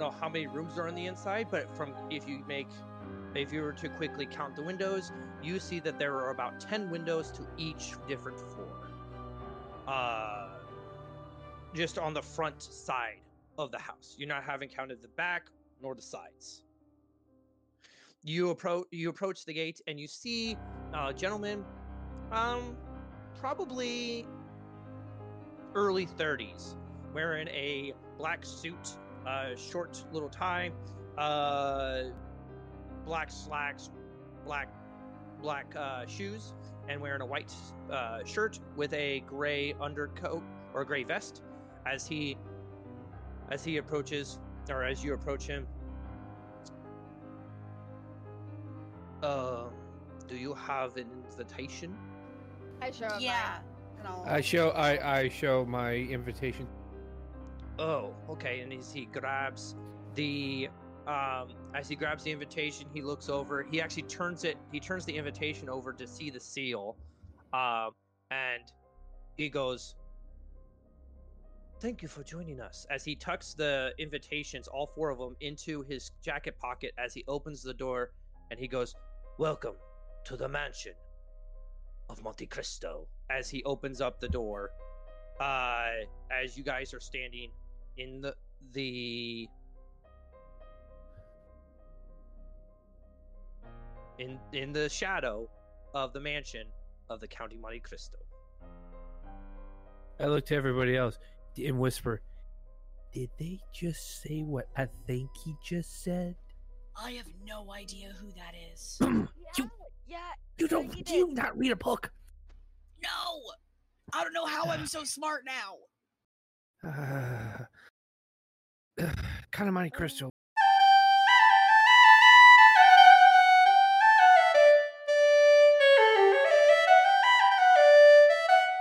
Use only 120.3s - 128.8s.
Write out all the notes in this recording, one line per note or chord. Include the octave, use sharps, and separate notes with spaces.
A5
G5
G5
B5
A5
G5
A5
B5
A5
B5
A5
F#5
G5
F#5
G5
F#5
G5
F#5
G5
F#5
G5
A5
F#5
E5
D5
D5
C#5
A4
G4
C#5
E5
D5
E5
F#5
G5
B5
G5
G5
F#5
D5
E5
F#5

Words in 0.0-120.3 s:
know how many rooms are on the inside, but from if you make, if you were to quickly count the windows, you see that there are about ten windows to each different floor. Uh, just on the front side of the house. You're not having counted the back nor the sides. You approach you approach the gate and you see a gentleman, um, probably early 30s, wearing a black suit, uh, short little tie, uh, black slacks, black black uh, shoes, and wearing a white uh, shirt with a gray undercoat or gray vest. As he as he approaches, or as you approach him, uh, do you have an invitation? I show him Yeah. And I'll, I show I I show my invitation. Oh, okay. And as he grabs the um as he grabs the invitation, he looks over. He actually turns it he turns the invitation over to see the seal. Um and he goes Thank you for joining us. As he tucks the invitations, all four of them, into his jacket pocket as he opens the door and he goes, Welcome to the mansion of Monte Cristo. As he opens up the door, uh, as you guys are standing in the the in in the shadow of the mansion of the Count of Monte Cristo. I look to everybody else and whisper, "Did they just say what I think he just said?" I have no idea who that is. Yeah, You- yeah. You don't. Do you not read a book? no, I don't know how I'm so smart now. Uh, uh, Count of Monte Cristo,